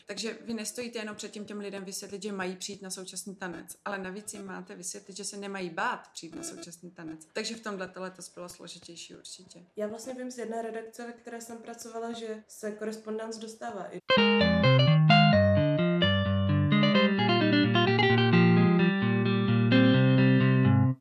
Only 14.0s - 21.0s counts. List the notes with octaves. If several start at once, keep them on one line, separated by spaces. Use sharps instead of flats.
C5
G#3 A#4
F2 D5
C3 C5
D5
D#3
G#3 F5
G2 D#5
D3
F3
G2 D5
G2
D3
G#3
D5
G3 C5
A#2 G#4
F4
G3 D#4
D4
A#2
F4
A#2 G4
G#4
G4
A#2
G4
F3 G4
G#3
G3
A#2
G3
A#2
G3 C4
C3
G3
C3
G#2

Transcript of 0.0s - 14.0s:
Takže vy nestojíte jenom před tím těm lidem vysvětlit, že mají přijít na současný tanec, ale navíc jim máte vysvětlit, že se nemají bát přijít na současný tanec. Takže v tomhle to bylo složitější určitě. Já vlastně vím z jedné redakce, ve které jsem pracovala, že se korespondence dostává i